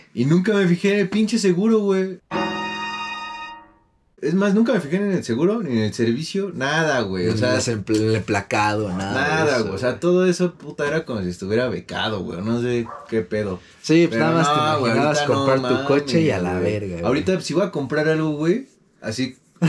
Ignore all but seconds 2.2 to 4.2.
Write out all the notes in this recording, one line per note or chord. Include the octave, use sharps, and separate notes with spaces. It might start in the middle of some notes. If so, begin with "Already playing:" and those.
E2 G#2 F#3 A#5 D#6